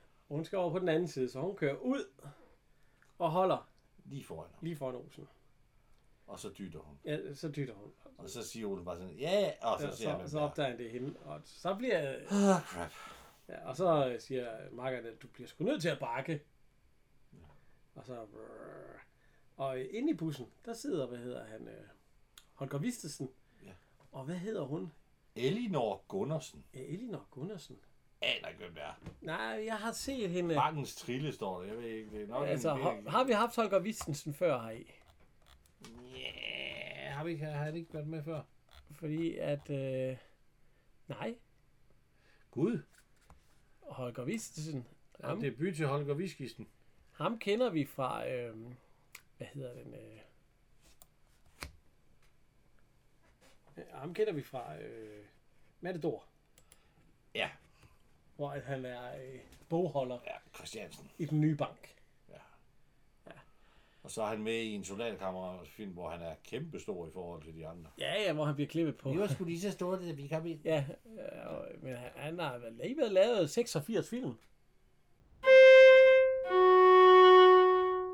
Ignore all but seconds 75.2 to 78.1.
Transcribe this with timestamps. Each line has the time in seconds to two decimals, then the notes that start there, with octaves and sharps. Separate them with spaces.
75.46 C5
76.48 F#4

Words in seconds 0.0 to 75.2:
hun skal over på den anden side, så hun kører ud og holder Lige foran ham. lige foran Olsen. Og så dytter hun. Ja, så dytter hun. Og så siger Olsen bare sådan, ja, ja. Og så Så, siger så, han, så opdager han det er hende, og så bliver Ah, crap. Ja, og så øh, siger Margaret, at du bliver sgu nødt til at bakke. Og så... Og øh, inde i bussen, der sidder, hvad hedder han, øh, Holger Vistesen. Ja. Og hvad hedder hun? Elinor Gundersen. Ja, Elinor Gundersen. Aner ikke, hvem det er. Nej, jeg har set hende... Bakkens trille står der. Jeg ved ikke, det er nok Altså, en, har, har vi haft Holger Vistesen før her i? Ja, har, vi, har han ikke været med før? Fordi at... Øh, nej, Gud, Holger Vistesen, ja, ham, det er by til Holger Viskisten. ham kender vi fra... Øh, hvad hedder den? Øh, ja, ham kender vi fra øh, Matador, Ja, hvor at han er øh, bogholder ja, Christiansen. i den nye bank. Og så er han med i en soldaterkammerfilm, hvor han er kæmpestor i forhold til de andre. Ja, ja, hvor han bliver klippet på. Vi var sgu lige så store, da vi kom ind. Ja, øh, men han, han har vel alligevel lavet 86 film.